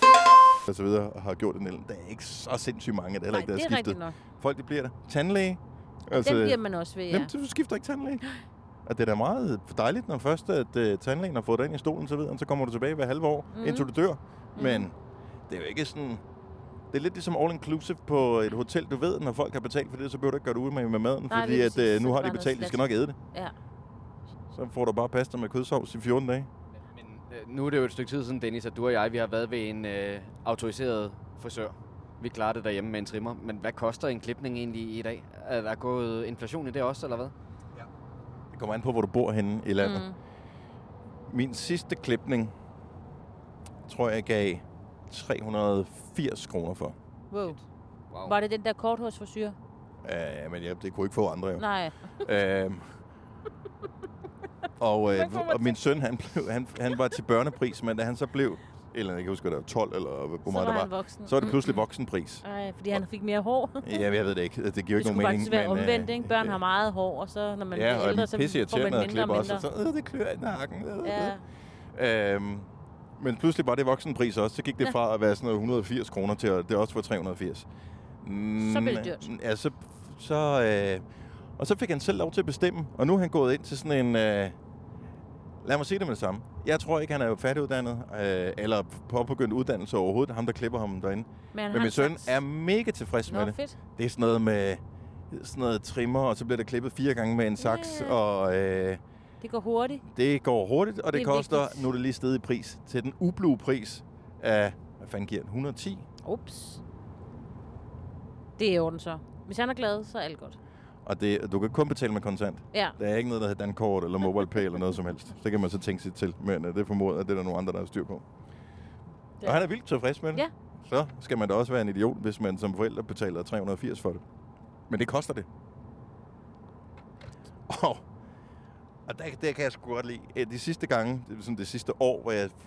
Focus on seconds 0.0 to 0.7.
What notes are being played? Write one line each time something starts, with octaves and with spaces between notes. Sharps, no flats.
C5
F5
C5